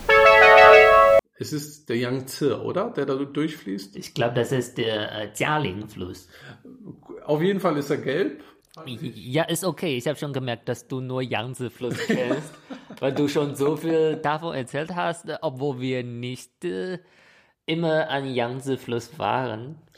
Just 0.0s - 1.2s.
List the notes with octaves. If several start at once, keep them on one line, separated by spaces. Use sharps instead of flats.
A4 C#5
C#5 E5
D#5 F#5
C#5 E5
C#5 E5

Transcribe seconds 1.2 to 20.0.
Es ist der Yangtze, oder? Der da durchfließt? Ich glaube, das ist der äh, Jialing-Fluss. Auf jeden Fall ist er gelb. Ja, ist okay. Ich habe schon gemerkt, dass du nur Yangtze-Fluss kennst, weil du schon so viel davon erzählt hast, obwohl wir nicht äh, immer an Yangtze-Fluss waren.